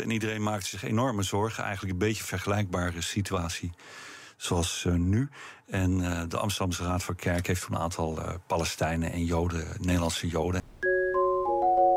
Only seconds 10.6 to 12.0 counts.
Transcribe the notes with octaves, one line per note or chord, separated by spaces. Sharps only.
F#4 C#5 G#6
F#4 C#5 C6
F4 A#4 C#5 G#5
F#5
F4 A#4 C#5 F#5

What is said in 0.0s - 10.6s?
En iedereen maakte zich enorme zorgen, eigenlijk een beetje een vergelijkbare situatie zoals nu. En de Amsterdamse Raad van Kerk heeft toen een aantal Palestijnen en Joden, Nederlandse Joden